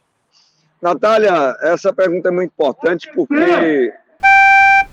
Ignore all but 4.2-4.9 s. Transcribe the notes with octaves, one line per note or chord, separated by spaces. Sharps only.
G5